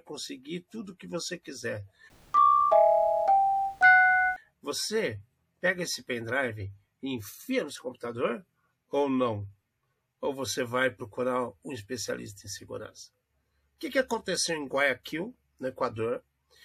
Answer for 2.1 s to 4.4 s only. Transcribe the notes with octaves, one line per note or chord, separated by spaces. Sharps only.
C#6 D6
D#5 E5 G#5
G5
F#5 F#6 C7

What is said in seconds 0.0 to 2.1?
conseguir tudo o que você quiser.